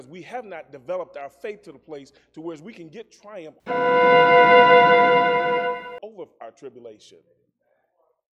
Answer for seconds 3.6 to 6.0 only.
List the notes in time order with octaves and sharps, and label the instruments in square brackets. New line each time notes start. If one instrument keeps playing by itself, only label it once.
[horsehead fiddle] B4 F5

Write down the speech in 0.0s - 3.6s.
we have not developed our faith to the place to where we can get triumph